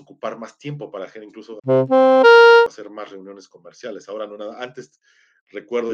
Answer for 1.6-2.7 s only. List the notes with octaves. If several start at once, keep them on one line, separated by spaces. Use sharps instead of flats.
C3
C4
A#4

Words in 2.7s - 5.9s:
hacer más reuniones comerciales. Ahora no nada, antes recuerdo